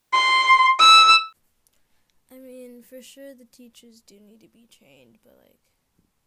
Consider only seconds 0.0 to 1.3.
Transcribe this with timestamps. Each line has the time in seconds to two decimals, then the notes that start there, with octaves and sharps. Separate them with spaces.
0.14 C6
0.80 E6